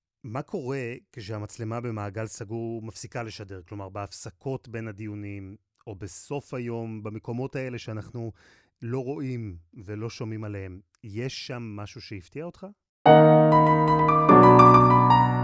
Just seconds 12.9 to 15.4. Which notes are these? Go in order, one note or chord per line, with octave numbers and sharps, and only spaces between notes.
D#3 A#3 D#4 F#5
B5
B5
B5
B5
D6
B2 F#3 D4 D6
B5
D6
D6
B5
A#5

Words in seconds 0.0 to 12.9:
מה קורה כשהמצלמה במעגל סגור מפסיקה לשדר? כלומר, בהפסקות בין הדיונים, או בסוף היום, במקומות האלה שאנחנו לא רואים ולא שומעים עליהם, יש שם משהו שהפתיע אותך?